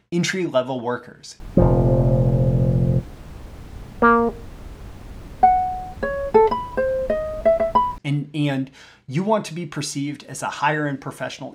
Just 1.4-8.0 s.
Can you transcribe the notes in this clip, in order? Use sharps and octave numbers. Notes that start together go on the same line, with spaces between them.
F1 A#2 F3
A#3
F#5
C#5
A4
B5
C5
D#5
E5
E5
B5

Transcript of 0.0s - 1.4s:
entry level workers.